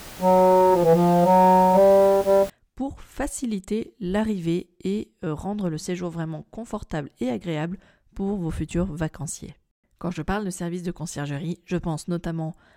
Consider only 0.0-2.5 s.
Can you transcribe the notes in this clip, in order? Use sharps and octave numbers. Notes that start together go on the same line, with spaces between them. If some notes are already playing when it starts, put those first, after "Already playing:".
F#3
F3
E3
F3
F#3
G3
G3